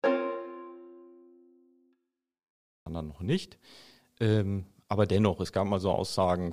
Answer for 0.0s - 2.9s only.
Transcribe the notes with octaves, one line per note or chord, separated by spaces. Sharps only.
C4 F4 A#4 C#5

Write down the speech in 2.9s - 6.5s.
anderen noch nicht. Ähm, Aber dennoch, es gab mal so Aussagen